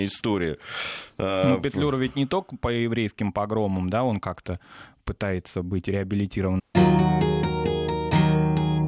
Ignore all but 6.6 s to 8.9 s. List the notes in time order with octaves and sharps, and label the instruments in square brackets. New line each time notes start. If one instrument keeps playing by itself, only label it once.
[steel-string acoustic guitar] D#2 D#3 F#3 F4
F#4
G#4
A#4
G#4
A#4
D#2 D#3 F#3 A#4
G#4